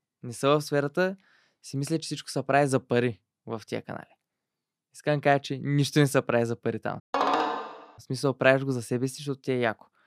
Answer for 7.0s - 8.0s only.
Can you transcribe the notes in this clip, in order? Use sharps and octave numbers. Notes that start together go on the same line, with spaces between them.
C#4
G#3
F3
D#3
A3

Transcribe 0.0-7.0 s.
не са в сферата, си мислят, че всичко се прави за пари в тия канали. Искам да кажа, че нищо не се прави за пари там.